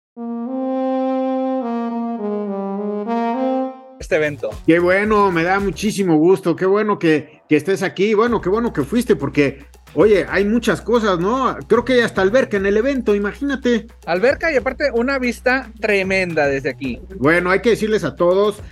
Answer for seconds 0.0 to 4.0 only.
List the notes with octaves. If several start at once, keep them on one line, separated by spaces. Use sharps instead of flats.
A#3
C4
A#3
A#3
G#3
G3
G#3
A#3
C4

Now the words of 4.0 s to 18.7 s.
este evento. Qué bueno, me da muchísimo gusto, qué bueno que, que estés aquí, bueno, qué bueno que fuiste, porque Oye, hay muchas cosas, ¿no? Creo que hay hasta alberca en el evento, imagínate. Alberca y aparte una vista tremenda desde aquí. Bueno, hay que decirles a todos,